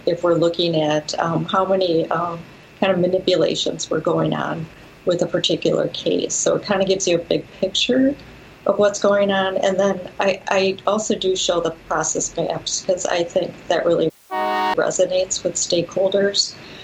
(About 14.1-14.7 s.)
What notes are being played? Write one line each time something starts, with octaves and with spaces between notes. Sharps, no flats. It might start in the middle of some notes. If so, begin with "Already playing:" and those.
G#3 D#4 F#4 A#5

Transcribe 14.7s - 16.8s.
resonates with stakeholders.